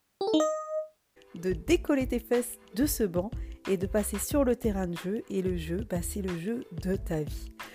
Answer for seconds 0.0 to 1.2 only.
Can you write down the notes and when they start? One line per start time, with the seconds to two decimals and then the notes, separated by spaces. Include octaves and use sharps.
0.21 G4
0.27 A4
0.34 D#4
0.40 D#5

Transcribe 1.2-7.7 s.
de décoller tes fesses de ce banc et de passer sur le terrain de jeu. Et le jeu, bah, c'est le jeu de ta vie.